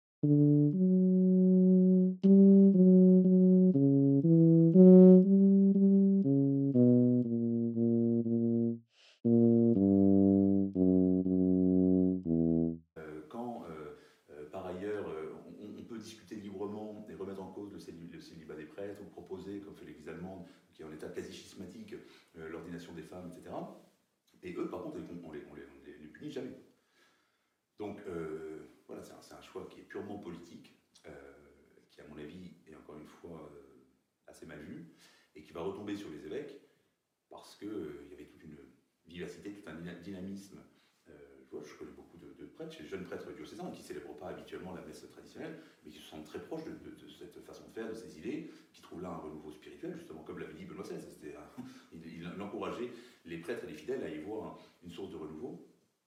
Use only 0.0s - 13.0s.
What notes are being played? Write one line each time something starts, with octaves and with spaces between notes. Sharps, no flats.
D3
F#3
G3
F#3
F#3
C#3
E3
F#3
G3
G3
C#3
B2
A#2
A#2
A#2
A#2
G2
F#2
F#2
E2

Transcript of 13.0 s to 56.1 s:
quand par ailleurs, on, peut discuter librement et remettre en cause le, célibat des prêtres, ou proposer, comme fait l'Église allemande, qui est en état quasi schismatique, l'ordination des femmes, etc. Et eux, par contre, on les, les, les punit jamais. Donc, voilà, c'est un, choix qui est purement politique, qui, à mon avis, est encore une fois assez mal vu, et qui va retomber sur les évêques, parce qu'il euh, il y avait toute une vivacité, tout un dynamisme. Euh, je, connais beaucoup de, prêtres, jeunes prêtres diocésains, qui ne célèbrent pas habituellement la messe traditionnelle, mais qui se sentent très proches de, cette façon de faire, de ces idées, qui trouvent là un renouveau spirituel, justement, comme l'avait dit Benoît XVI. il, encourageait les prêtres et les fidèles à y voir une source de renouveau.